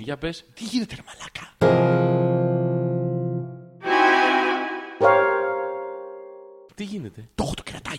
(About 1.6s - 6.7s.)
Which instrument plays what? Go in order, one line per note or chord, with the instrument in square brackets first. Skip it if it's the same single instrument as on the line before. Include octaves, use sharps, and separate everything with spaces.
[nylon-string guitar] C3 E3 F3 G#4 A#4 D#5
[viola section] C4 D#4 E4 F#4 G4 G#5
[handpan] G4 A#4 C5 C#5 F5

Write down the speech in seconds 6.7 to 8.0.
Τι γίνεται. Το έχω το κερατάκι.